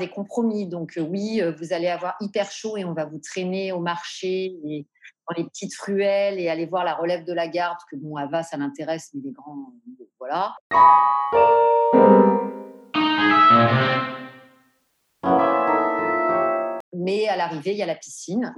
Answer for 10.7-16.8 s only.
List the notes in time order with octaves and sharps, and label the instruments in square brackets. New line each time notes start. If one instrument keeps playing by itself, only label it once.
[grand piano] G#5 B5 C#6 D#6 A#6
A#4 D5 E7
G3 G#3 B3 C4 A#4
[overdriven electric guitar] D#4
G#4
E5
A#2
C3
C4
[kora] A#3 B3 C#4 [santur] E4
[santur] C5 D5 G#5 [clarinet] E5
[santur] D#4 A4 [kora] A#4
[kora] F4
G4 C#5